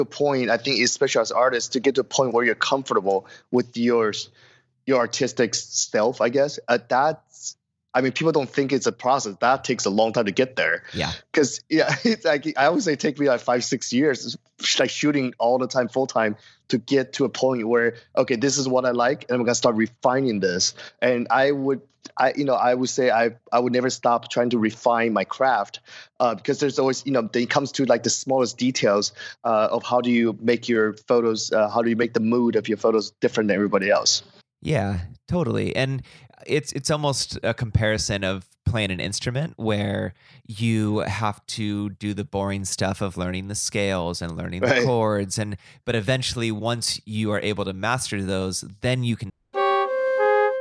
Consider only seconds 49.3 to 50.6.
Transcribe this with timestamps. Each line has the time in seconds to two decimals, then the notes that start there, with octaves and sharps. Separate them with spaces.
49.55 G4 C#5
49.87 C5
50.19 G#4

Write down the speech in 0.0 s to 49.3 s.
a point i think especially as artists to get to a point where you're comfortable with yours your artistic self i guess uh, that's I mean, people don't think it's a process. That takes a long time to get there. Yeah. Because yeah, it's like I always say, take me like five, six years, like shooting all the time, full time, to get to a point where okay, this is what I like, and I'm gonna start refining this. And I would, I you know, I would say I I would never stop trying to refine my craft uh, because there's always you know, it comes to like the smallest details uh, of how do you make your photos, uh, how do you make the mood of your photos different than everybody else. Yeah, totally. And it's it's almost a comparison of playing an instrument where you have to do the boring stuff of learning the scales and learning right. the chords and but eventually once you are able to master those then you can